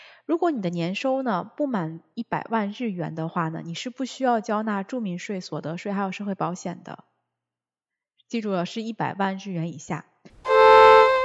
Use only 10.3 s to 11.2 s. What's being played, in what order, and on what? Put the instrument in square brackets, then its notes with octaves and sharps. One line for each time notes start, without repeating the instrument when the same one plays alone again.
[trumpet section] A4 [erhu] C5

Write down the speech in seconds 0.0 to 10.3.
如果你的年收呢不满一百万日元的话呢，你是不需要交纳住民税、所得税还有社会保险的。记住了，是一百万日元以下。